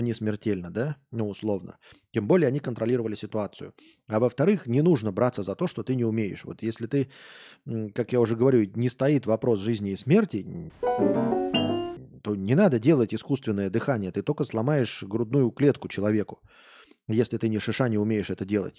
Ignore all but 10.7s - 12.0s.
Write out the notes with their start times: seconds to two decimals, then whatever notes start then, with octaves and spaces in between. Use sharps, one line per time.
10.83 B4 F#5
10.98 A#2 G3 G#3 C#4 D4
11.14 C2 A#3
11.30 C#4 F#4
11.54 G#1 B3 E5 F7 G7
11.69 F4